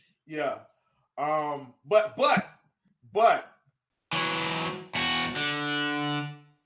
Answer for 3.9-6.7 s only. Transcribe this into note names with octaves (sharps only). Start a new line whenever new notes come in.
E3 F#3
E2 F#4
D3